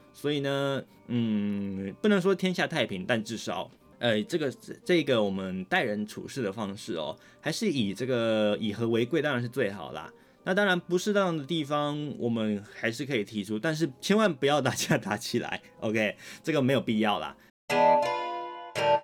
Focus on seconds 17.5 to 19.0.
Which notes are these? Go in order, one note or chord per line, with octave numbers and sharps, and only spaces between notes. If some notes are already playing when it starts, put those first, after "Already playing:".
E3 G#3 B3 D4
F4 B4
A2 D3 G3 A#4